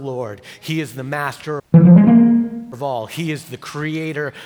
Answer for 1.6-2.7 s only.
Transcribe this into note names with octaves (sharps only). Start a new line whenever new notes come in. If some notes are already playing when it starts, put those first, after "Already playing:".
E3
F3
G#3
A#3